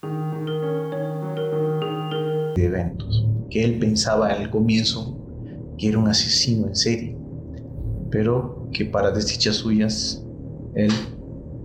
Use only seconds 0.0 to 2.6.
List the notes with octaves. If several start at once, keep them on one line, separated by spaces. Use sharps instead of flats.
D#3 G#4
D#3
A#4
C#4
D#3 C#5
F#3
A#4
D#3
D#3 G#4
D#3 A#4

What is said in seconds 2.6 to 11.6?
de eventos, que él pensaba al comienzo que era un asesino en serie, pero que para desdichas suyas, él